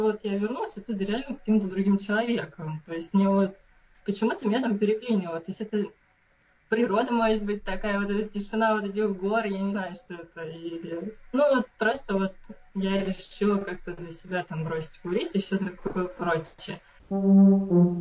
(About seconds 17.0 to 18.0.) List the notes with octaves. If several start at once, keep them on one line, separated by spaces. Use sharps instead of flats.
G3
F3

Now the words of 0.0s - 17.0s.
вот я вернулась отсюда реально каким-то другим человеком. То есть мне вот почему-то меня там переклинило. То есть это природа может быть такая, вот эта тишина вот этих гор, я не знаю, что это. Или... Ну, вот просто вот я решила как-то для себя там бросить курить и все такое прочее.